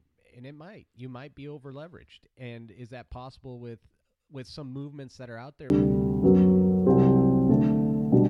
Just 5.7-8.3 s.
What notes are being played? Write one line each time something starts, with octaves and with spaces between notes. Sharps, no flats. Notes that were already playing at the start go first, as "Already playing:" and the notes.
Already playing: D2 C3 G3
F#2 F#3 B3 F#4
C2 C3 F#3 C4 G4
D3 A3 D4 A4
B2 G3 D4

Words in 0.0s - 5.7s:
and it might. You might be over leveraged, and is that possible with with some movements that are out there?